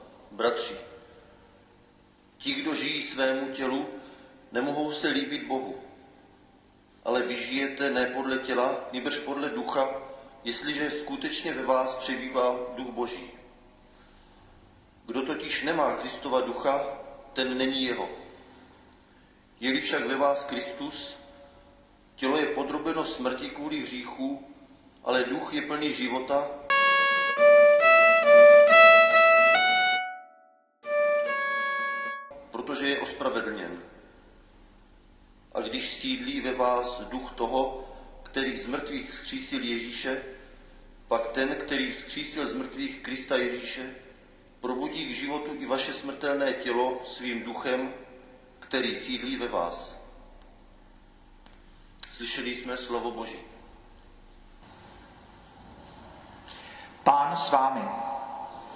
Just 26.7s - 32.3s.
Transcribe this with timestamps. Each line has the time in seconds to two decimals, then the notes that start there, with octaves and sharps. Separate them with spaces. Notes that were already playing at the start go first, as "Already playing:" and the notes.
Already playing: C#5
27.38 D5
27.82 E5
28.25 D5
28.69 E5
29.13 E5
29.55 F#5
30.86 D5
31.29 C#5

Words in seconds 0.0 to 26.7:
Bratři, ti, kdo žijí svému tělu, nemohou se líbit Bohu. Ale vy žijete ne podle těla, nýbrž podle ducha, jestliže skutečně ve vás přebývá duch Boží. Kdo totiž nemá Kristova ducha, ten není jeho. Je-li však ve vás Kristus, tělo je podrobeno smrti kvůli hříchu, ale duch je plný života,